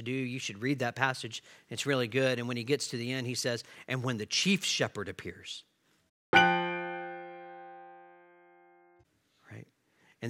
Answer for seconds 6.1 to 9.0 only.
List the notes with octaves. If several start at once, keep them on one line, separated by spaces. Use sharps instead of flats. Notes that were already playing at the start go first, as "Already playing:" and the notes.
F3 G5 F#6 D7 F#7